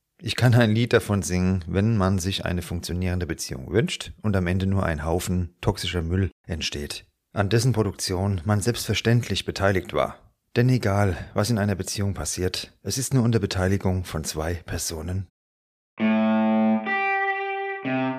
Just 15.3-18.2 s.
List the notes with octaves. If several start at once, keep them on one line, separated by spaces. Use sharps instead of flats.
A2
G4
C3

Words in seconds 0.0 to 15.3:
Ich kann ein Lied davon singen, wenn man sich eine funktionierende Beziehung wünscht und am Ende nur ein Haufen toxischer Müll entsteht, an dessen Produktion man selbstverständlich beteiligt war. Denn egal, was in einer Beziehung passiert, es ist nur unter Beteiligung von zwei Personen